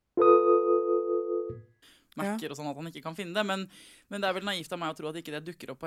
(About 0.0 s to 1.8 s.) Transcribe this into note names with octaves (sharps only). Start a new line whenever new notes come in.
F4 A4 B4 D#6